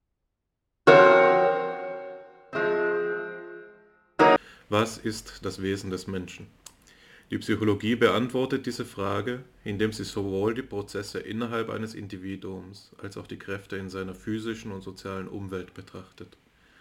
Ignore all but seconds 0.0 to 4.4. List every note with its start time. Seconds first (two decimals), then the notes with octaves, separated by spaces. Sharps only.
0.87 F3 C4 F#4 A#4 C#5
2.53 F3 G#3 C4
4.19 F#3 A#3 D#4 A#4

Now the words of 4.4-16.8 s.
was ist das Wesen des Menschen? Die Psychologie beantwortet diese Frage, indem sie sowohl die Prozesse innerhalb eines Individuums als auch die Kräfte in seiner physischen und sozialen Umwelt betrachtet.